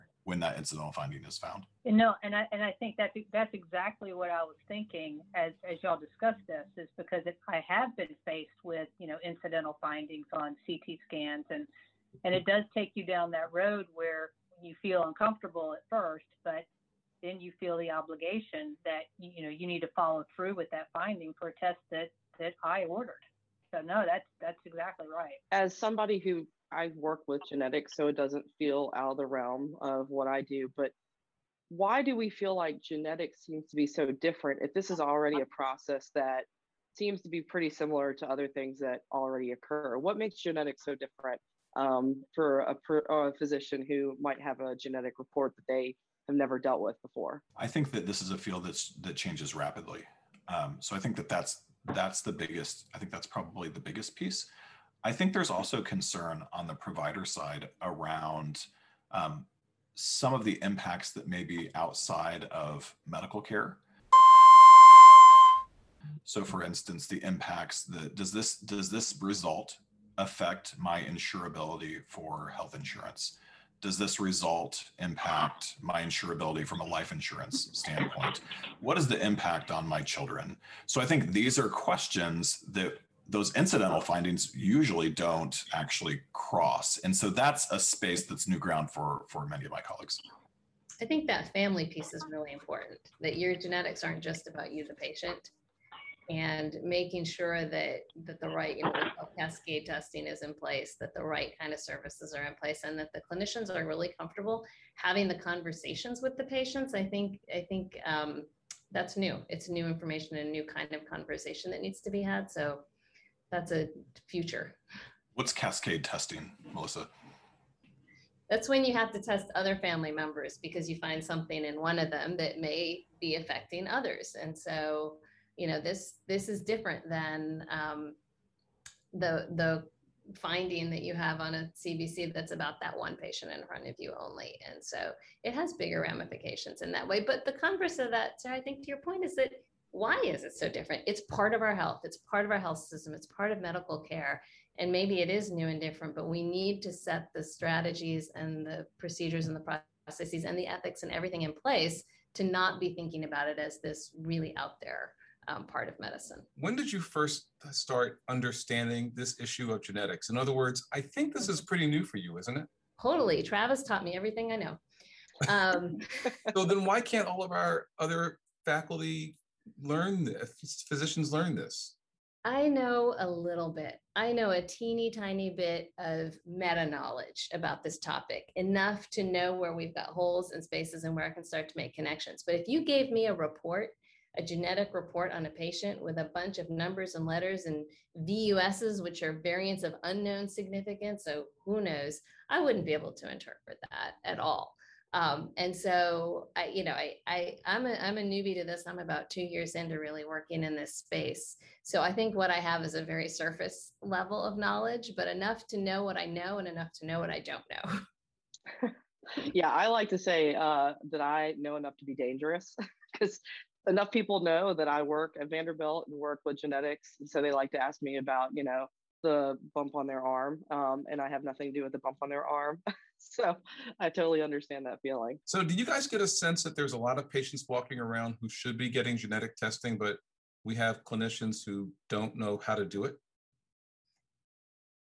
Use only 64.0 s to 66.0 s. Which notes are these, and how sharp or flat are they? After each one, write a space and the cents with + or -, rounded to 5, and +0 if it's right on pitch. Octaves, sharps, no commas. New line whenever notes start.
C6 +0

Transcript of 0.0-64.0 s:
when that incidental finding is found. No, and I and I think that that's exactly what I was thinking as as y'all discussed this is because it, I have been faced with you know incidental findings on CT scans and and it does take you down that road where you feel uncomfortable at first, but then you feel the obligation that you know you need to follow through with that finding for a test that that I ordered. So no, that's that's exactly right. As somebody who I work with genetics, so it doesn't feel out of the realm of what I do, but why do we feel like genetics seems to be so different if this is already a process that seems to be pretty similar to other things that already occur? What makes genetics so different um, for a, a physician who might have a genetic report that they have never dealt with before. I think that this is a field that's that changes rapidly. Um, so I think that that's that's the biggest. I think that's probably the biggest piece. I think there's also concern on the provider side around um, some of the impacts that may be outside of medical care.